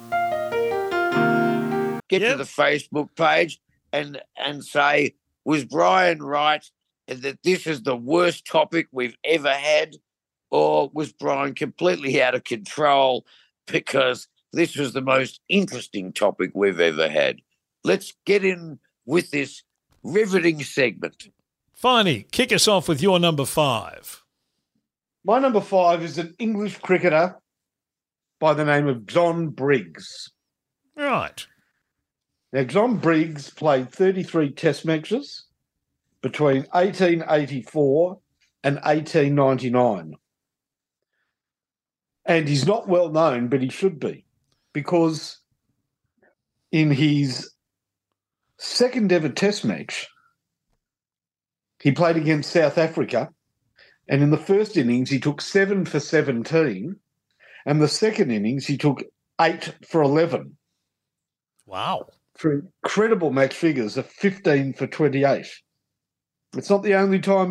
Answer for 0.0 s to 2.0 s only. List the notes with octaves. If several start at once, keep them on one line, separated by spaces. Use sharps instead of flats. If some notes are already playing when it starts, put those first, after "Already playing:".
Already playing: A#2
F5
D#5
A#4
G4
F4
C3 D#3 A#3 F4
G4